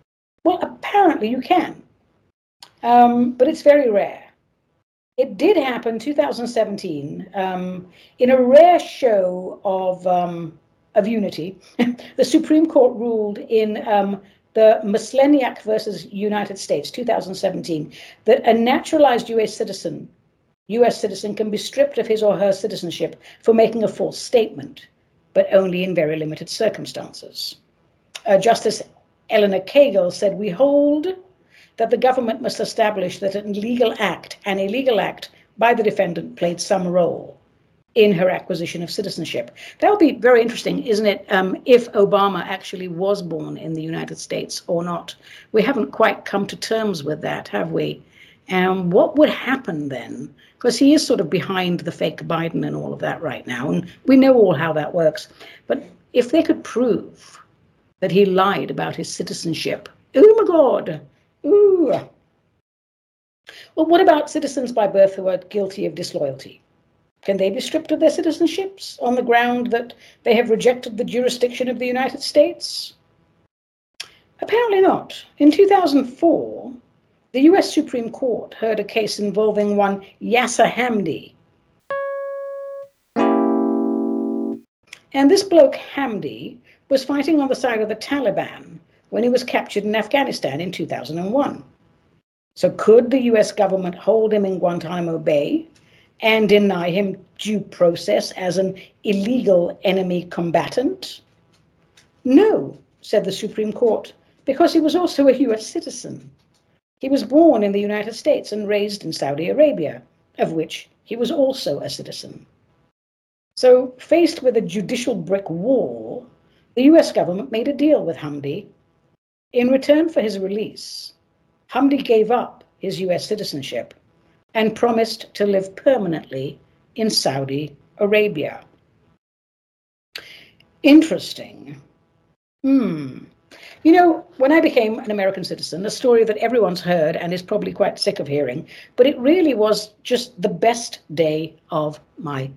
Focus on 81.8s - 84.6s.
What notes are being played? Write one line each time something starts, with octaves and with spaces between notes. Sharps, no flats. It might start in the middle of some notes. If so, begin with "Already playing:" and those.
C#5
A#3 C#4 E4 G4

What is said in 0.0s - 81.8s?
Well, apparently you can, um, but it's very rare. It did happen 2017 um, in a rare show of um, of unity. the Supreme Court ruled in um, the Maslenjak versus United States, 2017, that a naturalized US citizen, US citizen can be stripped of his or her citizenship for making a false statement, but only in very limited circumstances. Uh, Justice Elena Kagan said, We hold that the government must establish that an illegal act, an illegal act by the defendant played some role in her acquisition of citizenship. That would be very interesting, isn't it? Um, if Obama actually was born in the United States or not. We haven't quite come to terms with that, have we? Um, what would happen then? Because he is sort of behind the fake Biden and all of that right now, and we know all how that works. But if they could prove that he lied about his citizenship, oh my God, ooh. Well, what about citizens by birth who are guilty of disloyalty? Can they be stripped of their citizenships on the ground that they have rejected the jurisdiction of the United States? Apparently not. In 2004, the US Supreme Court heard a case involving one Yasir Hamdi.